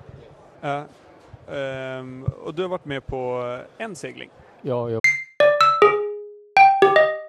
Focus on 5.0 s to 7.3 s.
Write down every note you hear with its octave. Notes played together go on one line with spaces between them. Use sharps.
C7
D5
E6
G#4
G5
G4
D#5